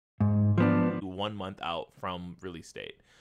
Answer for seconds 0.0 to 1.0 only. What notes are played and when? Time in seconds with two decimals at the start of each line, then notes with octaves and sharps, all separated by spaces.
0.20 G#2
0.58 F3 B3 D4